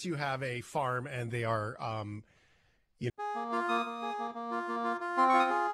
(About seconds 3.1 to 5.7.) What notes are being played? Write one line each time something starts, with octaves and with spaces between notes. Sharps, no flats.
G#4
A#3
F4 F5
A#3 D#6
A#3
G#4
A#3
A#3
F4
A#3
F4
F4
C4 C6
F4 C#6
D#6
G#4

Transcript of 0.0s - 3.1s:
you have a farm and they are, um, you